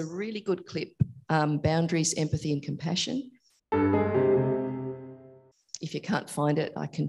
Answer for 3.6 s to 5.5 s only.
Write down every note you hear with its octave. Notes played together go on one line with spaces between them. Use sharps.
G2 A4
G#3 G#4
C3 G4
C3